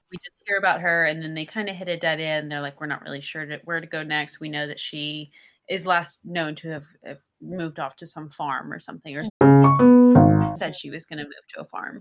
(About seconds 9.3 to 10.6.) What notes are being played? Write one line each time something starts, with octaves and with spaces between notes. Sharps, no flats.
C#3
C#6
B3
G#1